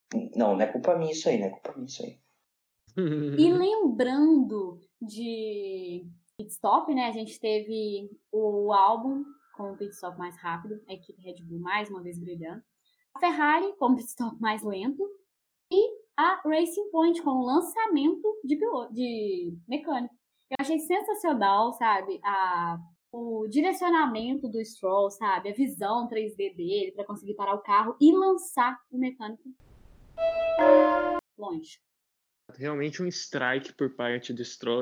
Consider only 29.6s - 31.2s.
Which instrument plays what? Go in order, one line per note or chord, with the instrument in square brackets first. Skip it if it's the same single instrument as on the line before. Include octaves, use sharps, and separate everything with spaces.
[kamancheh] E5
[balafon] D#4 C#5 D5 [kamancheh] F4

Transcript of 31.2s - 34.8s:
longe. Realmente um strike por parte do Stroll.